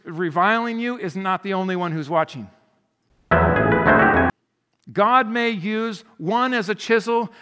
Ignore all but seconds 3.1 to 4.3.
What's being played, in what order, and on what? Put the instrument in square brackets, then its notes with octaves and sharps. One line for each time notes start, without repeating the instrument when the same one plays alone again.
[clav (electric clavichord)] E2 F3 F#3 E4 B4 E5
A1 G#4
B4
D2 F#3 G#3 A3 E4 C5
F#4 G4
F2 G#5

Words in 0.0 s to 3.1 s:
reviling you is not the only one who's watching.